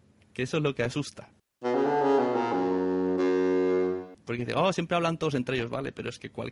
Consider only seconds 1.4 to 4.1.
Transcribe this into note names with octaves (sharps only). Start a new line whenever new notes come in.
B2
C#3
D3
C#3
B2
A#2
F#2
F#2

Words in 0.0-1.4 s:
que eso es lo que asusta.